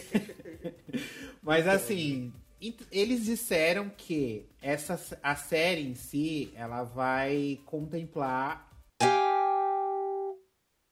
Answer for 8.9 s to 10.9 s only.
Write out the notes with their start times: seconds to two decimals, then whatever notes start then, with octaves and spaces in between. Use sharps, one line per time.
9.00 G4 F5 G5 G#5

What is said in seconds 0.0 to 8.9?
Mas assim, eles disseram que essa a série em si, ela vai contemplar